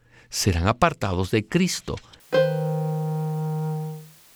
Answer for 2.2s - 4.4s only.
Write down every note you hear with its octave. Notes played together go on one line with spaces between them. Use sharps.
D#3 B4 C5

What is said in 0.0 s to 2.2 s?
serán apartados de Cristo